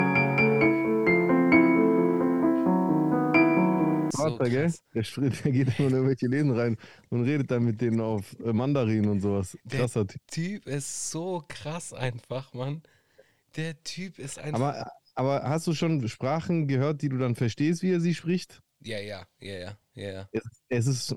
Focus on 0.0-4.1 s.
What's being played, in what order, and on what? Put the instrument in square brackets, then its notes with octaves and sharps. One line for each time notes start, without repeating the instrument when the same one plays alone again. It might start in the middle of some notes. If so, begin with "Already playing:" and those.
Already playing: [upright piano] C#3 F#3 A3 C#4 G#6 D7
C#3 D7
A3 D7
E4 C#7
A3
F3 C7
C4
E4 C#7
A3
F3
C4
E4
F#3
D#3
B3
E4 D7
F#3
D#3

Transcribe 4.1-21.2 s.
so Vater, gell? krass. Der, spricht, der geht immer in irgendwelche Läden rein und redet dann mit denen auf äh, Mandarin und sowas. Krasser Der Typ. Typ ist so krass einfach, Mann. Der Typ ist einfach. Aber, aber hast du schon Sprachen gehört, die du dann verstehst, wie er sie spricht? ja, ja, ja, ja, ja, ja. Es, es ist